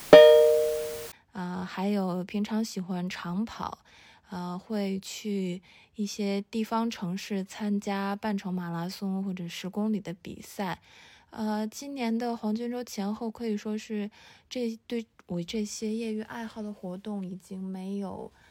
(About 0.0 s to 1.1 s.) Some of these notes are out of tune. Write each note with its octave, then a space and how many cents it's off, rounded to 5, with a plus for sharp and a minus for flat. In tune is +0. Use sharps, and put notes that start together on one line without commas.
A#4 +0 D#5 -35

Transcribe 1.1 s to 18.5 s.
啊，还有平常喜欢长跑。呃，会去一些地方城市参加半程马拉松或者十公里的比赛。呃，今年的黄金周前后可以说是这对我这些业余爱好的活动已经没有